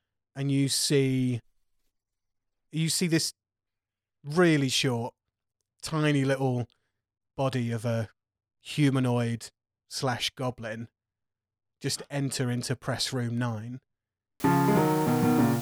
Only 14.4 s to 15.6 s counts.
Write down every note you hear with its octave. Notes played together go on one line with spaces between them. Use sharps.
C#3 F3
G#3
D#3 F#3
B2 D#3
B2 D#3
A#2 C#3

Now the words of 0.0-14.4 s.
and you see you see this really short, tiny little body of a humanoid slash goblin just enter into press room nine.